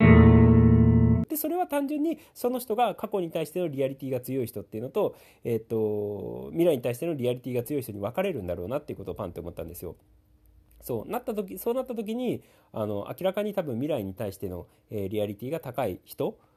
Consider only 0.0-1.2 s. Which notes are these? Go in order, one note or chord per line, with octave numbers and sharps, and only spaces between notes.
E2 A#2 A3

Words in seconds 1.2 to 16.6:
でそれは単純にその人が過去に対してのリアリティが強い人っていうのと,、えーと、未来に対してのリアリティが強い人に分かれるんだろうなっていうことをパンって思ったんですよ。そうなった時そうなった時にあの明らかに多分未来に対しての、えー、リアリティが高い人